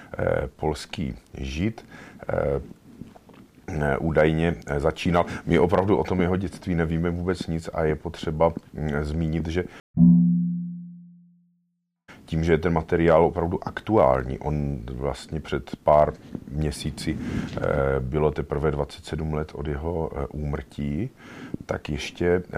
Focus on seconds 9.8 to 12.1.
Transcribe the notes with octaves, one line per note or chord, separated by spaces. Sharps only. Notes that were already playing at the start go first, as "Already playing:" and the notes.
F3 B3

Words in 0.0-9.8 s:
eh, polský žid, údajně eh, začínal. My opravdu o tom jeho dětství nevíme vůbec nic a je potřeba mm, zmínit, že